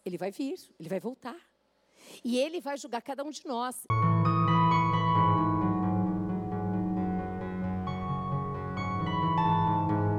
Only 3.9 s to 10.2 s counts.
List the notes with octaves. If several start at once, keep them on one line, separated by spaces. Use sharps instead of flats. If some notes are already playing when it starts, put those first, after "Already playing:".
Already playing: A2 C#6
E3
E3 D#6
E3 B5
A2 C#6
E3 B5
G#2
G#2
F#3
G#2
G#2
F#3
G#2
F#3
F#2
F#3
F#2
F#2
C#3 C#6
C#3
C#3
F#2
G#2 C#6
E3
B5
E3
A5
G#2
G#2
G#2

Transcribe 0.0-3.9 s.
Ele vai vir, ele vai voltar. E ele vai julgar cada um de nós.